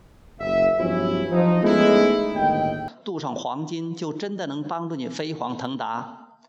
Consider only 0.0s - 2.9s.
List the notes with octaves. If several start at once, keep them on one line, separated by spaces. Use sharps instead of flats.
F#1 E5
G2 F3 F#3 B3 C#4 E4
F3 D#4
G#3 A3 B3 C#4 D#4 E4
G1 D#2 A2 D#5 G5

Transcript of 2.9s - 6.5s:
镀上黄金，就真的能帮助你飞黄腾达。